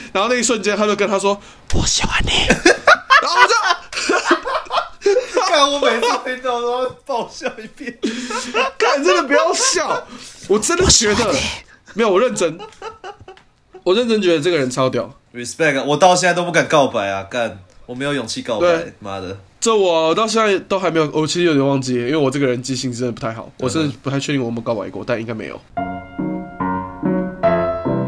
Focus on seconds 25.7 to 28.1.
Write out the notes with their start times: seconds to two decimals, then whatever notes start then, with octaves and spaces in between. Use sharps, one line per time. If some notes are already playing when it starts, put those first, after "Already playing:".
25.77 F#2 F5
26.18 D#3 F#3
26.60 F#2
27.03 D#3 F#3
27.43 F2 E5
27.85 C3 E3 G3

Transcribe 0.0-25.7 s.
然后那一瞬间，他就跟他说：“我喜欢你。”然后我就， 看我每次听到都要爆笑一遍，看真的不要笑，我真的觉得没有，我认真，我认真觉得这个人超屌，respect，我到现在都不敢告白啊，干，我没有勇气告白，妈的。这我到现在都还没有，我其实有点忘记，因为我这个人记性真的不太好，我是不太确定我有没有告白过，但应该没有。